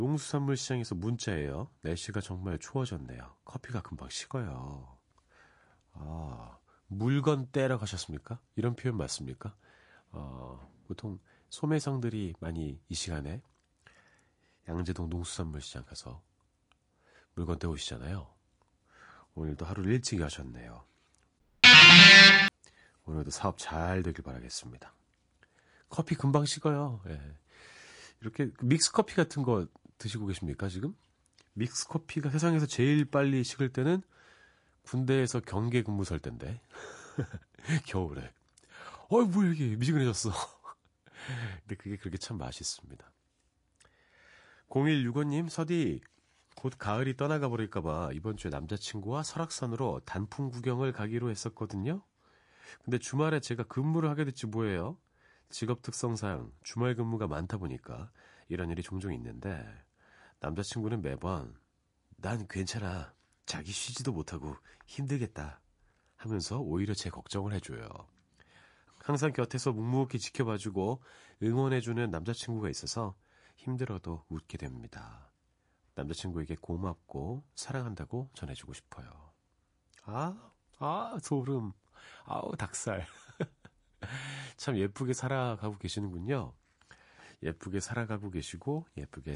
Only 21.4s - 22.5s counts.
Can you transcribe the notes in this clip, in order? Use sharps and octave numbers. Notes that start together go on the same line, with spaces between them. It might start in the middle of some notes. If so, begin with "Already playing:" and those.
B3
D#3
F4
F3
G3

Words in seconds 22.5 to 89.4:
오늘도 사업 잘 되길 바라겠습니다. 커피 금방 식어요. 예. 이렇게 믹스 커피 같은 거 드시고 계십니까, 지금? 믹스 커피가 세상에서 제일 빨리 식을 때는 군대에서 경계 근무 설 때인데. 겨울에. 어이, 뭐야, 이게 미지근해졌어. 근데 그게 그렇게 참 맛있습니다. 0165님, 서디, 곧 가을이 떠나가 버릴까봐 이번 주에 남자친구와 설악산으로 단풍 구경을 가기로 했었거든요. 근데 주말에 제가 근무를 하게 됐지 뭐예요? 직업 특성상 주말 근무가 많다 보니까 이런 일이 종종 있는데 남자친구는 매번 난 괜찮아. 자기 쉬지도 못하고 힘들겠다. 하면서 오히려 제 걱정을 해줘요. 항상 곁에서 묵묵히 지켜봐주고 응원해주는 남자친구가 있어서 힘들어도 웃게 됩니다. 남자친구에게 고맙고 사랑한다고 전해주고 싶어요. 아, 아, 소름. 아우, 닭살. 참 예쁘게 살아가고 계시는군요. 예쁘게 살아가고 계시고 예쁘게